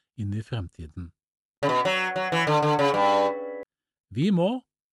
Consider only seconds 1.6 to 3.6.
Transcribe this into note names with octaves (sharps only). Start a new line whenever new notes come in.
C#3
B2
F#3
F#3
E3
D3
D3
C#3
G2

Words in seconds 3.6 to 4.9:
Vi må